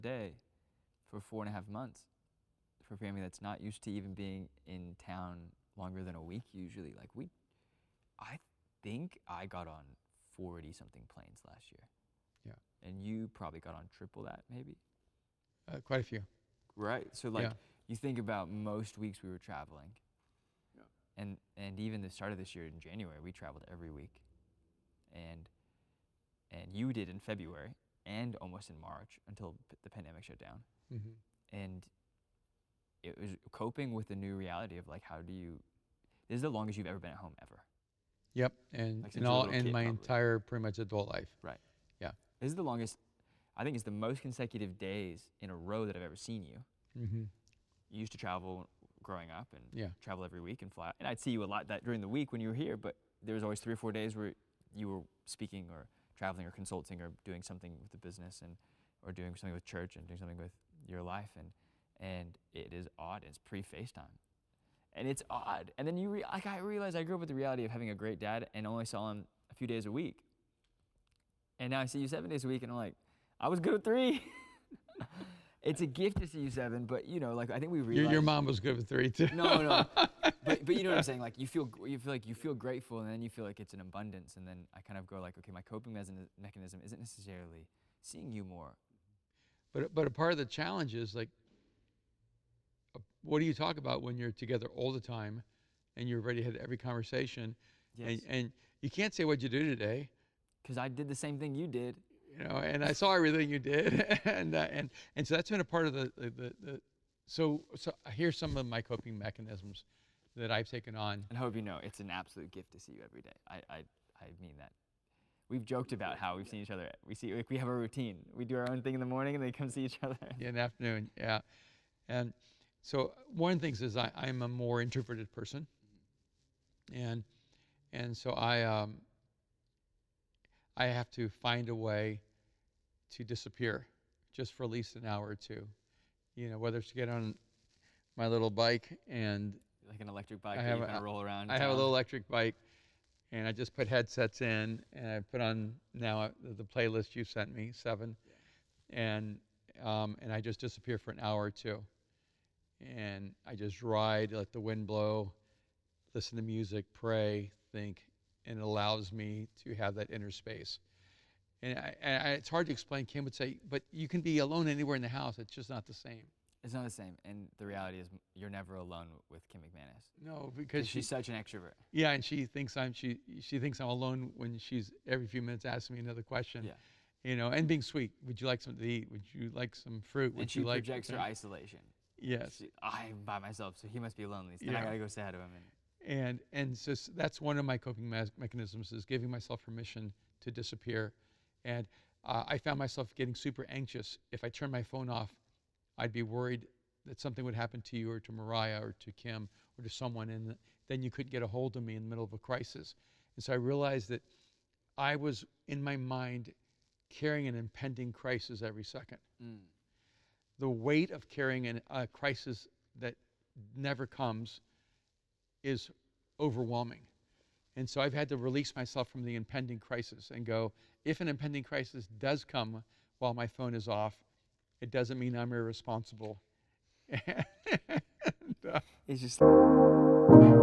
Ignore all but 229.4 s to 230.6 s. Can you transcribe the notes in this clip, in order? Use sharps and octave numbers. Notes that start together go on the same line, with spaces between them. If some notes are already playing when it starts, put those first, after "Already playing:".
Already playing: D#2 D#3 C4
C2 A#2 A#3 D#4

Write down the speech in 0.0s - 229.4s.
day for four and a half months, for a family that's not used to even being in town longer than a week, usually, like we, I think I got on 40 something planes last year, Yeah, and you probably got on triple that, maybe. uh, quite a few. Right. So like Yeah. you think about most weeks we were traveling. Yeah. And and even the start of this year in January we traveled every week. And and you did in February and almost in March until p- the pandemic shut down. Mm -hmm. And it was coping with the new reality of like how do you this is the longest you've ever been at home ever. Yep, and Like in you were a all in my probably. entire pretty much adult life. Right. Yeah. This is the longest I think it's the most consecutive days in a row that I've ever seen you. hmm you used to travel growing up and Yeah. travel every week and fly. And I'd see you a lot that during the week when you were here, but there was always three or four days where you were speaking or traveling or consulting or doing something with the business and or doing something with church and doing something with your life and and it is odd. It's pre FaceTime. And it's odd. And then you re- like I realized I grew up with the reality of having a great dad and only saw him a few days a week. And now I see you seven days a week and I'm like, I was good with three. it's a gift to see you seven, but you know, like I think we realized Your, your mom was good with three too. no, no. But, but you know what I'm saying? Like you feel you feel like you feel grateful, and then you feel like it's an abundance, and then I kind of go like, okay, my coping mechanism isn't necessarily seeing you more. But but a part of the challenge is like, what do you talk about when you're together all the time, and you've already had every conversation, Yes. and, and you can't say what you do today, Because I did the same thing you did. you know. And I saw everything you did, and uh, and and so that's been a part of the the, the, the so so here's some of my coping mechanisms that I've taken on. And I hope you know it's an absolute gift to see you every day. I I, I mean that. We've joked about how we've seen each other. We see like we have a routine. We do our own thing in the morning, and then come see each other. in the afternoon. Yeah, and so one of the things is I, I'm a more introverted person, and and so I um, I have to find a way to disappear, just for at least an hour or two, you know, whether it's to get on my little bike and Like an electric bike I have you a- roll around. I have a little electric bike, and I just put headsets in, and I put on now the, the playlist you sent me, seven, and um, and I just disappear for an hour or two, and I just ride, let the wind blow, listen to music, pray, think, and it allows me to have that inner space. And, I, and I, it's hard to explain. Kim would say, but you can be alone anywhere in the house. It's just not the same. It's not the same, and the reality is you're never alone with Kim McManus. No, because she's such an extrovert. Yeah, and she thinks I'm she she thinks I'm alone when she's every few minutes asking me another question. Yeah. You know, and being sweet. Would you like something to eat? Would you like some fruit? Would and she you like projects her isolation. Yes. She, I'm by myself, so he must be lonely. So then Yeah. I gotta go say hi to him. And, and so that's one of my coping me- mechanisms is giving myself permission to disappear and uh, i found myself getting super anxious if i turned my phone off i'd be worried that something would happen to you or to mariah or to kim or to someone and then you couldn't get a hold of me in the middle of a crisis and so i realized that i was in my mind carrying an impending crisis every second the weight of carrying an, a crisis that never comes is overwhelming. And so I've had to release myself from the impending crisis and go, if an impending crisis does come while my phone is off, it doesn't mean I'm irresponsible. And, uh, it's just